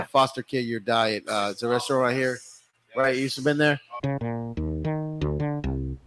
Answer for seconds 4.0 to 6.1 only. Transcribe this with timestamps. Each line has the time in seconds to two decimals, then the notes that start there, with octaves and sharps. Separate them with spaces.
4.04 C#3
4.21 A#2
4.57 D#2
4.85 D#3
5.21 D2
5.40 D3
5.64 C2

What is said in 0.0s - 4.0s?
Foster Kid Your Diet. Uh, it's a restaurant right here, right? You used to been there.